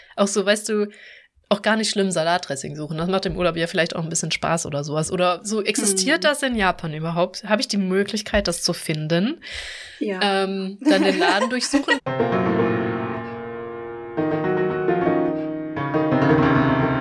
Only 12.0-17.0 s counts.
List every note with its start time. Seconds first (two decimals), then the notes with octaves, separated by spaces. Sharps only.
12.06 C3 C4
12.19 A#2 A#3
12.32 F#2 F#3
12.45 A2 A3
12.59 A#2 A#3
14.17 D#3 D#4
14.31 D#3 D#4
14.44 F#3 F#4
14.57 F#3 F#4
14.70 F#3 F#4
14.88 F3 F4
15.01 C#4
15.06 D#3 D#4
15.76 C#3 C#4
15.94 D#3 D#4
16.11 C3 C4
16.22 C#3
16.29 D#2 D#3
16.38 C3
16.42 C#2 C#3
16.55 C3
16.69 C3
16.82 D#3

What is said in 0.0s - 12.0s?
Auch so, weißt du, auch gar nicht schlimm Salatdressing suchen. Das macht im Urlaub ja vielleicht auch ein bisschen Spaß oder sowas. Oder so, existiert Mhm. das in Japan überhaupt? Habe ich die Möglichkeit, das zu finden? ja. Ähm, dann den Laden durchsuchen.